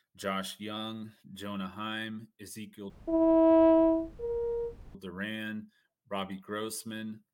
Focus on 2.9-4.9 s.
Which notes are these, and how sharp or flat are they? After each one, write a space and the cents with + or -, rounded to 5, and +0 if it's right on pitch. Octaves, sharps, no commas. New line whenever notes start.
E4 -20
A#4 +10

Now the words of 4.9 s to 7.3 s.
Duran, Robbie Grossman,